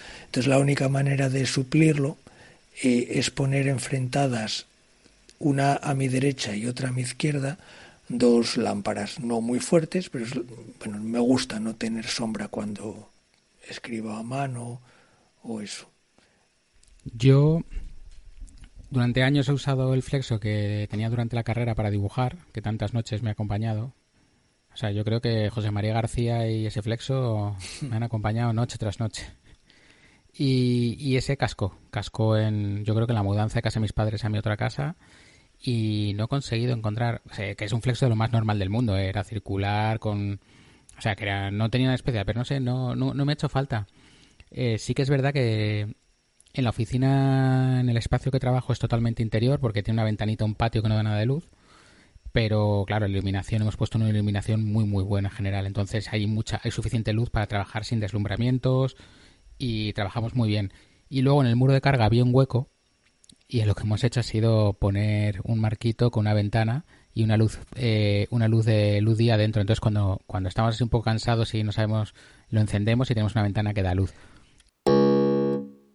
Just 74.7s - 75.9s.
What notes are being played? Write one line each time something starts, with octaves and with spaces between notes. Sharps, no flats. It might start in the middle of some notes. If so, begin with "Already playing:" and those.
C#2